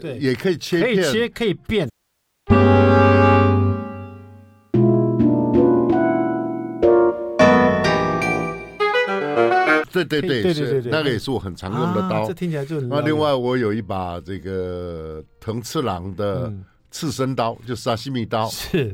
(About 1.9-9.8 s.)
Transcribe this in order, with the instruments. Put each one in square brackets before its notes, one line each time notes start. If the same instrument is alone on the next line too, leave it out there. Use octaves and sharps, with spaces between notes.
[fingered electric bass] G2 A3 B3 [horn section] G#3 C#4 G4
[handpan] B2 G#3 E4 F4
A#3 D4 D#4
C#4 F4 F#4 B4
E4 F#5
F4 A#4 C#5 D5
[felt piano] G#1 F#2 A3 [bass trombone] B3 [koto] F#4 A4 E5 [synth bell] D#5
[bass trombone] A#1 [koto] E3 G4 A#5 [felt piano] B5
[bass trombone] A#1 [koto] G4 [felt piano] F#5 [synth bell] D7
[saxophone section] G#4
B4
G3
D3
A#2
F#4
D#3